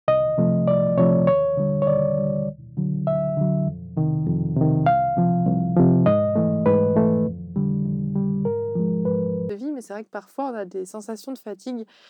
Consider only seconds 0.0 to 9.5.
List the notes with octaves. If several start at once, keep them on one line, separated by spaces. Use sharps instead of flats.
C2 D#5
C3 F3 A3
C2 D5
C3 F3 A3 C#5
D#2 C#5
D3 G3
C#5
D#2 D5
D3 G3
D2
D3 F#3
D2 E5
D3 F#3
F2
C3 D#3
F2
C3 D#3
C2 F5
C3 F3
C2
C3 F3
G#2 D#5
E3 A3
G#2 B4
E3 A3
F2
D3 G3
F2
D3 G3
G#2 A#4
F3 G#3
G#2 B4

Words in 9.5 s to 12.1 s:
vie, mais c'est vrai que parfois on a des sensations de fatigue